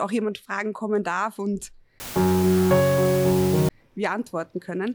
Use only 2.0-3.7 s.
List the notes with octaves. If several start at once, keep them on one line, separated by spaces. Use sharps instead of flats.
F#2
F#3
C#3 C#5
F#3
F#2
D#3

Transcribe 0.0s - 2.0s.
auch jemand fragen kommen darf und